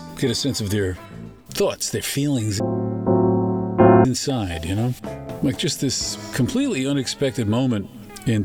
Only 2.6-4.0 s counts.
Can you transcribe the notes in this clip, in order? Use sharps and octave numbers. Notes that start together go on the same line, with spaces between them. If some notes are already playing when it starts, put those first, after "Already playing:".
Already playing: A2 F#3 C4 F4
A2 F#3 C4 F4
A2 F#3 C4 F4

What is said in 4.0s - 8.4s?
inside, you know? Like just this completely unexpected moment in